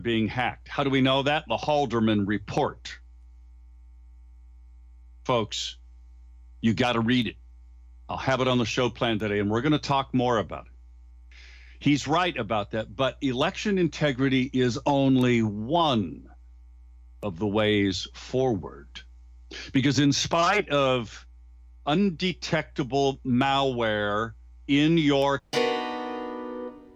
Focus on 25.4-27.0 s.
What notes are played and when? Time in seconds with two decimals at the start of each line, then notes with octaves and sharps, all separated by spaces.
25.53 B3 D4 D#4 F#4 A#4 B4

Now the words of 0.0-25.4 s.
being hacked. How do we know that? The Halderman report. Folks, you got to read it. I'll have it on the show plan today, and we're going to talk more about it. He's right about that, but election integrity is only one of the ways forward. Because in spite of undetectable malware in your